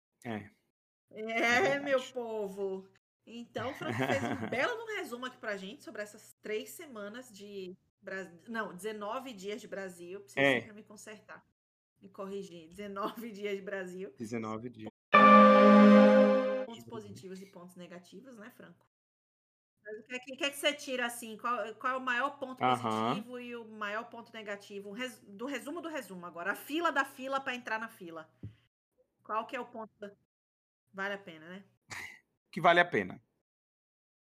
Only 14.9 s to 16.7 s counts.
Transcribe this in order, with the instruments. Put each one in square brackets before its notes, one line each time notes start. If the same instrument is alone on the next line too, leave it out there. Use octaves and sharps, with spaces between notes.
[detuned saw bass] G#3 [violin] C4 C5 [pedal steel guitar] D5 D6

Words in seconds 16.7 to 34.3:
Pontos positivos e pontos negativos, né, Franco? o que, é que, que, é que você tira assim? Qual, qual é o maior ponto positivo uhum. e o maior ponto negativo? Res, do resumo do resumo agora. A fila da fila para entrar na fila. Qual que é o ponto? Da... Vale a pena, né? Que vale a pena.